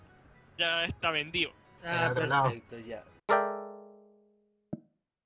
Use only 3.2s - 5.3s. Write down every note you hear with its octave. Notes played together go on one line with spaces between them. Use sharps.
G#3 A4 A#4 D5 E5 G5